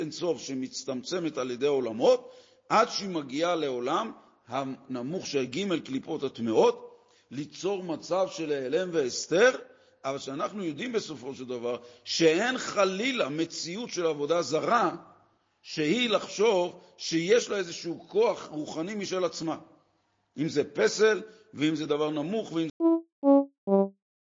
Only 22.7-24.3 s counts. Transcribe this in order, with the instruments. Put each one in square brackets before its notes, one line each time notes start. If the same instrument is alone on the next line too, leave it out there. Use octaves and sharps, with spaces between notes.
[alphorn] E4
C#4
G3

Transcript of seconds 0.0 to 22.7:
אינסוף שמצטמצמת על ידי עולמות, עד שהיא מגיעה לעולם הנמוך של ג' קליפות הטמעות, ליצור מצב של העלם והסתר, אבל שאנחנו יודעים בסופו של דבר שאין חלילה מציאות של עבודה זרה שהיא לחשוב שיש לה איזשהו כוח רוחני משל עצמה. אם זה פסל, ואם זה דבר נמוך, ואם